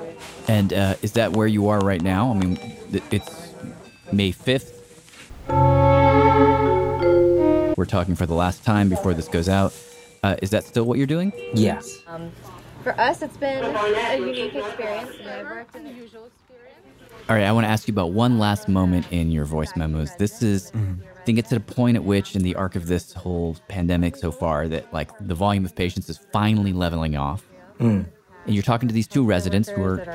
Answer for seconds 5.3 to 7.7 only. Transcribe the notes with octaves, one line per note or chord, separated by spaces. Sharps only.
F2 C3 C#4 A4 A5
F#4
F4 C5
D#4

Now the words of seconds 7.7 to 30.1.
We're talking for the last time before this goes out. Uh, is that still what you're doing? Yes. Um, for us, it's been a unique experience. Never worked in the usual All right, I want to ask you about one last moment in your voice memos. This is, I think it's at a point at which, in the arc of this whole pandemic so far, that like the volume of patients is finally leveling off. Mm. And you're talking to these two residents who are